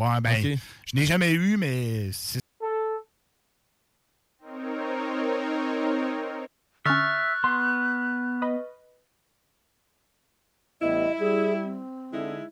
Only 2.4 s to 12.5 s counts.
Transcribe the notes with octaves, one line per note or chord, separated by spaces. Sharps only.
A4
C4 D#4 A#4 C#5
D3 C#4 E5 C#6 F6 F#6 A6
B3 C6
B4 D#5
A1 G3 B3 E4 D#5
G3 G#4
C4
D3 G#3 D#4 E4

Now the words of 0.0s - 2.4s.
ouais? ben, je n'ai jamais eu, mais c'est